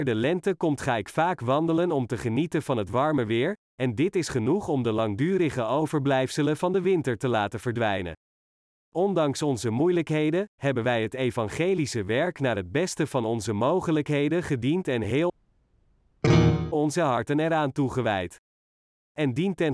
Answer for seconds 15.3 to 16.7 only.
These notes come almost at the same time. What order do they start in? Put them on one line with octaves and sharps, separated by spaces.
D3 A#2 D#3 E2